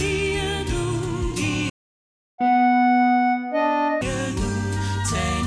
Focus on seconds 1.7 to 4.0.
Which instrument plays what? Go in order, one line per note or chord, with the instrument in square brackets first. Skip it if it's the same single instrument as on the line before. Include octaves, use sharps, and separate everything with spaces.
[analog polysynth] B3 [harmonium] F#5
[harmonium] D4 D#5